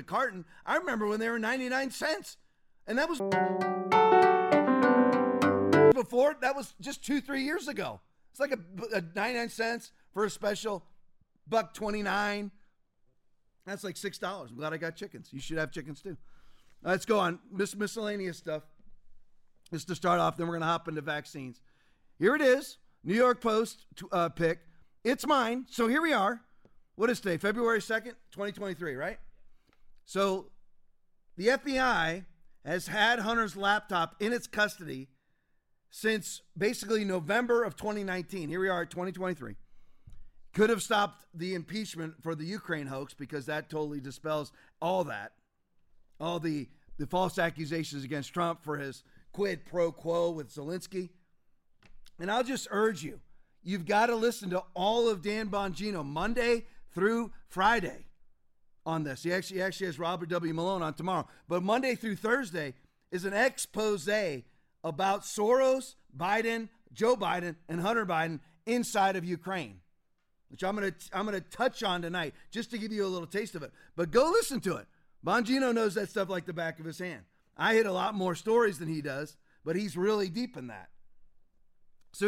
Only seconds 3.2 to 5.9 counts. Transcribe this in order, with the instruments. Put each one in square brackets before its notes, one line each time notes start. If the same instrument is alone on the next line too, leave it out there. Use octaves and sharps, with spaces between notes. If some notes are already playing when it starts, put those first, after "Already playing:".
Already playing: [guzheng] G3
F#3
G4
[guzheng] F#3 [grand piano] A4
[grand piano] F#4
[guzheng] G4
[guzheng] G3 [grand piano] D4
[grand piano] C4
[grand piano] B3 [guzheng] D4
[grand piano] C4
[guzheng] G3
G2
[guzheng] D3 [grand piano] E4